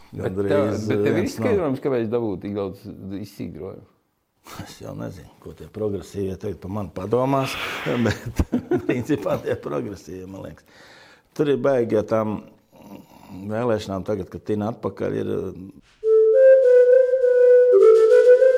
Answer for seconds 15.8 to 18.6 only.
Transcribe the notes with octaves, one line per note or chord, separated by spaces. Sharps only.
A4
C5
B4
C5
B4
G4
A4
A4
B4
B4
C5